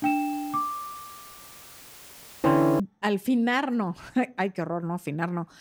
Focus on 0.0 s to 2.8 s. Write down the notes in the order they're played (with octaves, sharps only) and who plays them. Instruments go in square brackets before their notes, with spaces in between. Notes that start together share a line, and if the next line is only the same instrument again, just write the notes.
[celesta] D4 G5 E7
D6
[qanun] D3 E3 C#4 [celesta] E4 G5 C6